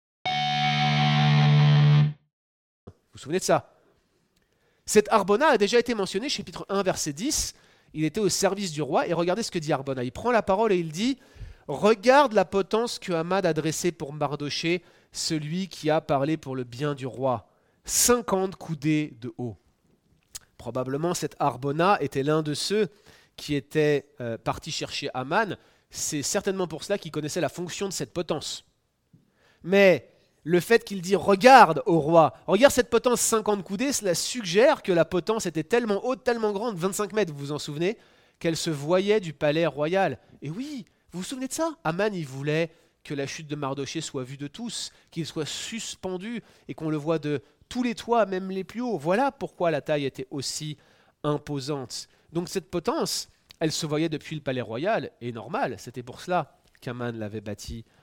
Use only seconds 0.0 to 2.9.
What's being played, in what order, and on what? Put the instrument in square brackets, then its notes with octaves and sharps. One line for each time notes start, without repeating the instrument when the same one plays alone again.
[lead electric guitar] D2 F#5